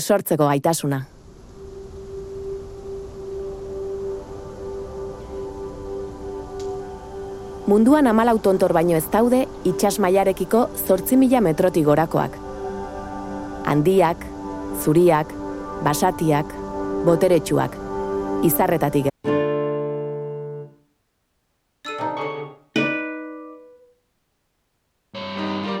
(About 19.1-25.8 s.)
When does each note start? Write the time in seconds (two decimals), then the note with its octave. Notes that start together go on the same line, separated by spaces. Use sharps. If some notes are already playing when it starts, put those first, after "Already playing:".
19.24 D3 A3 D4 F4
21.85 D4 A4 D5 E6 D#7
21.98 C3 D#4
22.17 D3 G4 G#4 C#5 C#6
22.76 D#4 B4 D5
25.14 G2 C#5
25.36 G3 B3 D#4
25.63 G3 F4 A#4 D5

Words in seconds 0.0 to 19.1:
sortzeko gaitasuna. Munduan amalau tontor baino ez daude itxas mailarekiko zortzi mila metrotik gorakoak. Handiak, zuriak, basatiak, boteretsuak, izarretatik